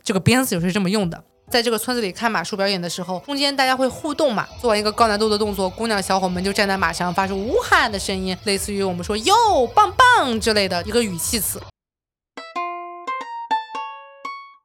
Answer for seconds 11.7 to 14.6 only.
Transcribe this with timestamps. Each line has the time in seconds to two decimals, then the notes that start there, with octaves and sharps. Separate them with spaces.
12.37 E5
12.56 F4
13.07 C5
13.21 A#5
13.51 A5
13.75 C#5
14.25 C#6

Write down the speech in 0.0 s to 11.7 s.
这个鞭子就是这么用的。在这个村子里看马术表演的时候，中间大家会互动嘛，做完一个高难度的动作，姑娘小伙们就站在马上，发出呜哈的声音，类似于我们说哟棒棒之类的一个语气词。